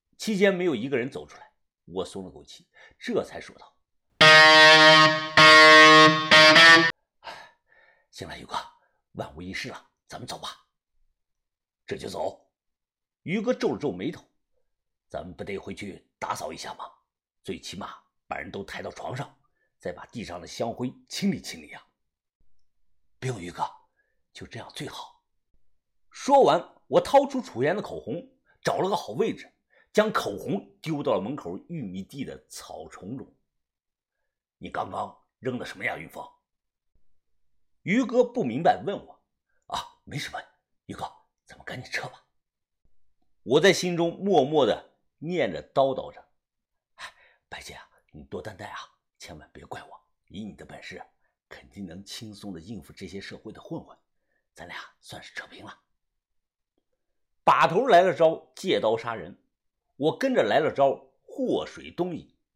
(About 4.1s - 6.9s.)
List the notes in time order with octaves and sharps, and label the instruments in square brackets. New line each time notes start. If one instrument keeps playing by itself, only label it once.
[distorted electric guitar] D#3
D#3
D#3
E3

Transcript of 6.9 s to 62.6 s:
：“哎，行了，于哥，万无一失了，咱们走吧。”这就走？于哥皱了皱眉头：“咱们不得回去打扫一下吗？”最起码把人都抬到床上，再把地上的香灰清理清理啊！不用，于哥，就这样最好。说完，我掏出楚言的口红，找了个好位置，将口红丢到了门口玉米地的草丛中。你刚刚扔的什么呀，云峰？于哥不明白，问我：“啊，没什么，于哥，咱们赶紧撤吧。”我在心中默默的念着，叨叨着。白姐啊，你多担待啊，千万别怪我。以你的本事，肯定能轻松的应付这些社会的混混。咱俩算是扯平了。把头来了招借刀杀人，我跟着来了招祸水东引。